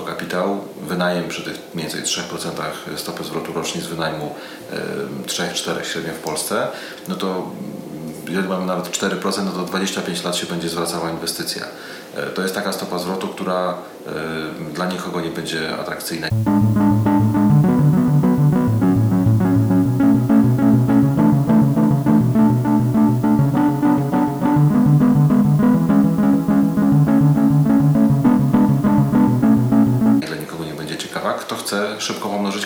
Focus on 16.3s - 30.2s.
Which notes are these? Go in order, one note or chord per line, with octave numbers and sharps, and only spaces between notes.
A2
G#3 D4
A2
G#3 D4
A2
G#3 D4
A2
G#3 D4
D3
F#3 B3
D3
F#3 B3
D3
F#3 B3
D3
F#3 B3
A2
F#3 C#4
A2
F#3 C#4
A2
F#3 C#4
A2
F#3 C#4
B2
A3 C#4
B2
A3 C#4
B2
A3 C#4
B2
A3 C#4
C#3
E3 A3 D4
C#3
E3 A3 D4
C#3
E3 A3 D4
C#3
E3 A3 D4
B2
A3 D4
B2
A3 D4
B2
A3 D4
B2
A3 D4
C#3
F#3 B3 D4
C#3
F#3 B3 D4
C#3
F#3 B3 D4
C#3
F#3 B3 D4
D3
G#3 B3
D3
G#3 B3
D3
G#3 B3
D3
G#3 B3
E3
G#3 C#4
E3
G#3 C#4
E3
G#3 C#4
E3
G#3
C#4
D3
A3 C#4
D3
A3 C#4
D3
A3 C#4
D3
A3 C#4
C#3
G#3 B3 D4
C#3
G#3 B3 D4
C#3
G#3 B3 D4
C#3
G#3 B3 D4
B2
A3 C#4
B2
A3 C#4
B2
A3 C#4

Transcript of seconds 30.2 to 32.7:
i dla nikogo nie będzie ciekawa, kto chce szybko pomnożyć